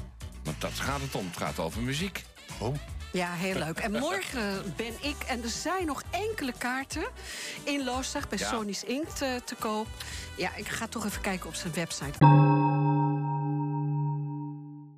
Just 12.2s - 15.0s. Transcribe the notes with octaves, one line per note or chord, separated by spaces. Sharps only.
D3 D4 A#5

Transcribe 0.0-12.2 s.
Want dat gaat het om. Het gaat over muziek. Oh, Ja, heel leuk. En morgen ben ik, en er zijn nog enkele kaarten in Loosdrecht bij Ja. Sony's Inc. te, te koop. Ja, ik ga toch even kijken op zijn website.